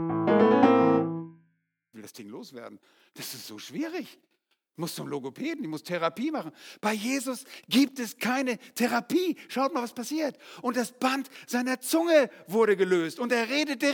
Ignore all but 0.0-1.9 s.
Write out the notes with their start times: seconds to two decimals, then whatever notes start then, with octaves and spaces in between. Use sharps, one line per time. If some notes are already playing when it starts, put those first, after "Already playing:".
Already playing: E3
0.09 A2
0.27 A2 G#3 A#3
0.39 A3 B3
0.45 A2
0.51 B3 C#4
0.63 A2 A#3 C4
0.81 E3